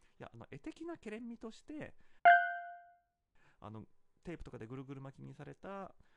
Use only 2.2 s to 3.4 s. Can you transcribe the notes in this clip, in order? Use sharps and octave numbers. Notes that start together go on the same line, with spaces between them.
F5 F#6 G6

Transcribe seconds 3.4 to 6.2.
あのテープとかでぐるぐる巻きにされた